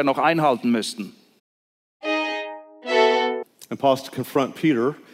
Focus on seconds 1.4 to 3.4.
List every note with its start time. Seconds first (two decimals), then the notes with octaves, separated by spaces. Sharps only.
2.04 D#4 G#4 D#5
2.87 B3 F#4 A4 E5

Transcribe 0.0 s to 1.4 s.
noch einhalten müssten.